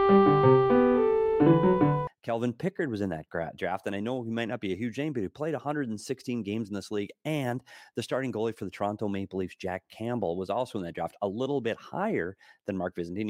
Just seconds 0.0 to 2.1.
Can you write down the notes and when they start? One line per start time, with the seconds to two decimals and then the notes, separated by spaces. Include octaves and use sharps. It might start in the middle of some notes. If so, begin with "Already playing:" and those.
Already playing: G4
0.09 G3
0.26 D3
0.43 C3
0.70 B3
0.95 A4
1.40 D3
1.46 E3 B4
1.63 F#3
1.81 D3